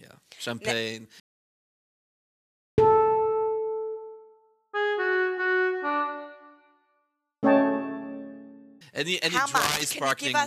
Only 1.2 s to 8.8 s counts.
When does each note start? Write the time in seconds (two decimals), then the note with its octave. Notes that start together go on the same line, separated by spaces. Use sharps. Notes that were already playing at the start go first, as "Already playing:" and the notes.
2.78 A4
4.74 G#4
4.99 F#4
5.38 F#4
5.83 D4
7.43 A3 C#4 C#5 D#5 G5 A5